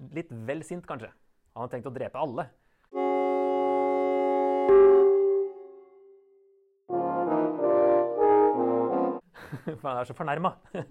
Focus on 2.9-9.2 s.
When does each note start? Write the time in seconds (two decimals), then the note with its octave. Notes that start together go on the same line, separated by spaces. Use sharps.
2.94 C#4 F#4 G#4
4.69 G4
6.90 G#2 C#3 F3 A#3 F4
7.25 E3 F3 A#3 D#4
7.58 C3 D4 F4 G4 A#4 D5
8.17 D#4 G#4 A#4
8.54 A#2 C4
8.88 F3 G#3 B3 C#4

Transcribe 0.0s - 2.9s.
litt vel sint, kanskje. Han har tenkt å drepe alle.